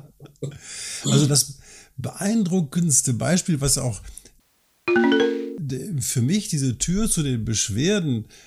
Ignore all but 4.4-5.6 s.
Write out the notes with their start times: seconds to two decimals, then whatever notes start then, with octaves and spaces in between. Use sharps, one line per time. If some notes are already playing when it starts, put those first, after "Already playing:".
4.88 F4
4.96 A#3
5.04 C#4
5.12 A4
5.20 A#4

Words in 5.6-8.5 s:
für mich diese Tür zu den Beschwerden